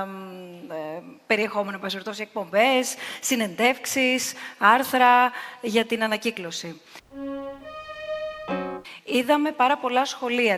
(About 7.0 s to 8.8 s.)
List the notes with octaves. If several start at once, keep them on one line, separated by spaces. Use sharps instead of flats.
C#4
D#5
F#3 C4 C#4